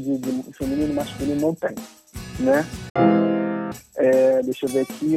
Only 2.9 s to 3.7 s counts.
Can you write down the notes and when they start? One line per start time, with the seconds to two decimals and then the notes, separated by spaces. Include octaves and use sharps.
2.95 C3 E3 G#3 F5